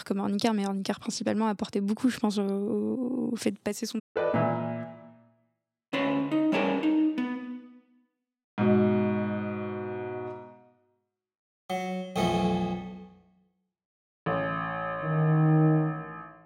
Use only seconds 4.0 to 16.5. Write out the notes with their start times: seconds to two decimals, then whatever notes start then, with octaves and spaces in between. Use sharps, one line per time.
4.16 A4 B4 D5 D#5
4.34 A#2 E3
5.93 D2 C#4 B4 C6
6.31 D#4
6.52 G3 C#4 D4 G#4 A#4 B4
6.83 D#4
7.18 B3
8.58 G#2 B2
11.70 F#3
12.16 B1 F2 E3 A3
14.26 A1
15.02 D#3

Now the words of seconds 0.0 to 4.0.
comme Ornicar, mais Ornicar principalement, a apporté beaucoup, je pense, au, fait de passer son